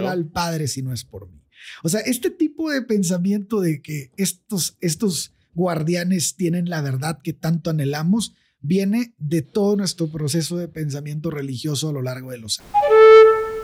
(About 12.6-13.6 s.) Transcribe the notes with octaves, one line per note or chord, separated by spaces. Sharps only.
G#5
D5
A4